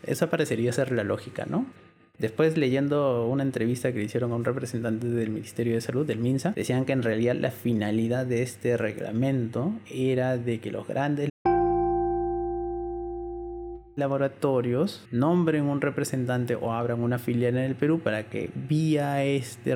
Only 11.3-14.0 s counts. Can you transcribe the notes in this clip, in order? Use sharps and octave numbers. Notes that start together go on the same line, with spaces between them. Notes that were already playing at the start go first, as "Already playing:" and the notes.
A1 F4 G5